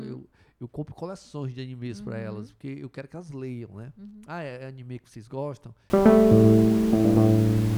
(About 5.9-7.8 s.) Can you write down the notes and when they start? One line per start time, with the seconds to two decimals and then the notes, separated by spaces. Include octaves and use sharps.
5.93 G3
6.06 A3
6.31 A2
6.44 A2
6.93 A2
7.05 G2
7.17 A2